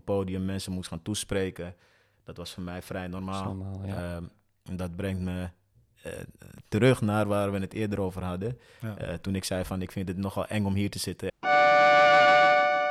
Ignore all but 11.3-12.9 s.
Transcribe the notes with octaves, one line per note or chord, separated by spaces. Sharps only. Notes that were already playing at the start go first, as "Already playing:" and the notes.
D5 F#5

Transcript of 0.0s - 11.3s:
podium mensen moest gaan toespreken, dat was voor mij vrij normaal. Ja. Ehm, en dat brengt me eh, terug naar waar we het eerder over hadden. Ja. Eh, toen ik zei van ik vind het nogal eng om hier te zitten.